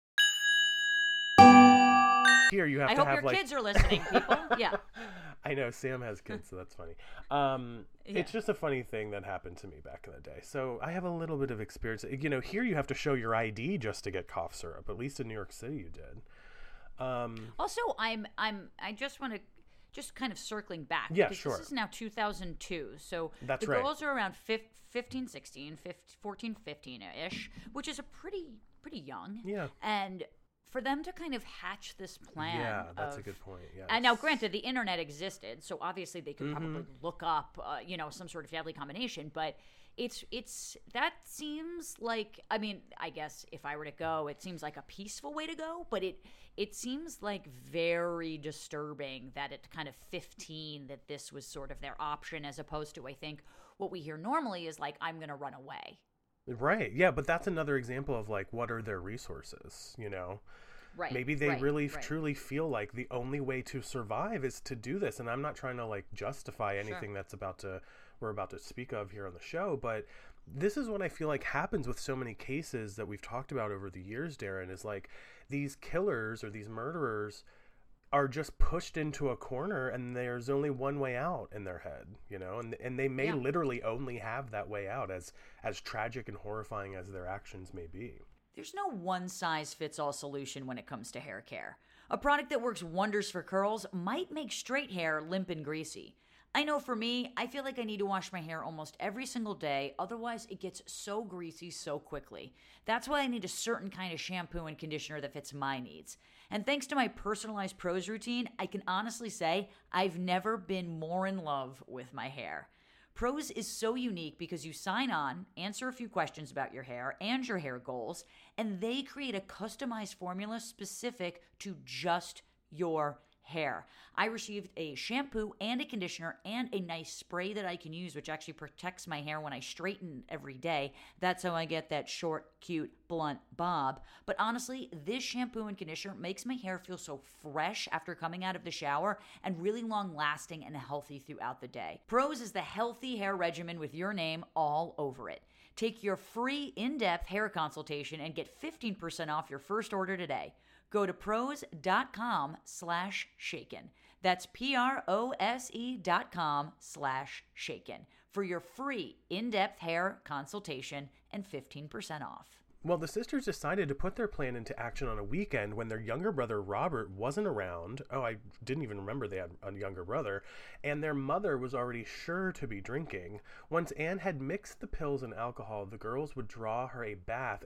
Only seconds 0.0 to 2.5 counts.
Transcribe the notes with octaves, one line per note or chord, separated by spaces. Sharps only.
G#6 F#7
B3 G5 D6
G6 A#6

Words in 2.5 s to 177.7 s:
here you have to. have like. I hope your kids are listening, people. Yeah. I know Sam has kids, so that's funny. Um, It's just a funny thing that happened to me back in the day. So I have a little bit of experience. You know, here you have to show your ID just to get cough syrup. At least in New York City, you did. Um, Also, I'm I'm I just want to just kind of circling back. Yeah, because sure. This is now 2002. So That's the right. girls are around 15, 16, 15, 14, 15 ish, which is a pretty pretty young. Yeah. And for them to kind of hatch this plan. yeah, that's a good point. Yeah. And now, granted, the internet existed, so obviously they Mm-hmm. could probably look up, uh, you know, some sort of deadly combination. But it's it's that seems like I mean, I guess if I were to go, it seems like a peaceful way to go. But it it seems like very disturbing that at kind of fifteen that this was sort of their option, as opposed to I think what we hear normally is like I'm going to run away. Right. Yeah, but that's another example of like what are their resources, you know? Right. Maybe they right, really right. truly feel like the only way to survive is to do this. And I'm not trying to like justify anything that's about to we're about to speak of here on the show, but this is what I feel like happens with so many cases that we've talked about over the years, Darren, is like these killers or these murderers are just pushed into a corner and there's only one way out in their head, you know, and and they may Yeah. literally only have that way out as as tragic and horrifying as their actions may be. There's no one size fits all solution when it comes to hair care. A product that works wonders for curls might make straight hair limp and greasy. I know for me, I feel like I need to wash my hair almost every single day, otherwise, it gets so greasy so quickly. That's why I need a certain kind of shampoo and conditioner that fits my needs. And thanks to my personalized Prose routine, I can honestly say I've never been more in love with my hair. Prose is so unique because you sign on, answer a few questions about your hair and your hair goals, and they create a customized formula specific to just your hair. I received a shampoo and a conditioner and a nice spray that I can use, which actually protects my hair when I straighten every day. That's how I get that short, cute, blunt bob. But honestly, this shampoo and conditioner makes my hair feel so fresh after coming out of the shower and really long lasting and healthy throughout the day. Prose is the healthy hair regimen with your name all over it. Take your free in depth hair consultation and get 15% off your first order today. Go to prose.com slash shaken. That's P R O S E dot com slash shaken for your free in depth hair consultation and 15% off. Well, the sisters decided to put their plan into action on a weekend when their younger brother Robert wasn't around. Oh, I didn't even remember they had a younger brother. And their mother was already sure to be drinking. Once Anne had mixed the pills and alcohol, the girls would draw her a bath